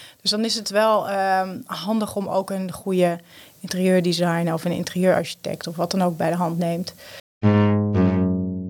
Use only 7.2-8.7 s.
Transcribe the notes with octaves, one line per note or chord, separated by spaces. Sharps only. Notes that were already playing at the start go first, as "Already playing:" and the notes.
G#2
F#2